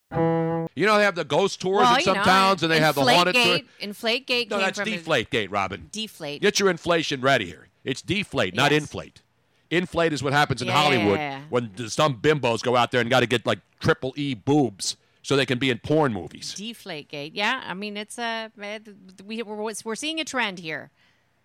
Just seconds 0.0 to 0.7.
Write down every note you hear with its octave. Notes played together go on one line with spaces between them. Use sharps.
E3